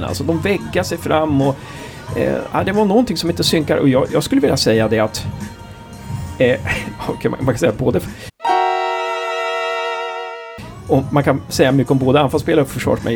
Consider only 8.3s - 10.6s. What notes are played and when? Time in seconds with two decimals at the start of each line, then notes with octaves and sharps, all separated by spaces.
8.45 F#4 A#4 E5 G5 A#5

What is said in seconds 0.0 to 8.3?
Alltså, de väggade sig fram och eh, det var någonting som inte synkar. Och jag, jag skulle vilja säga det att eh, man, kan säga både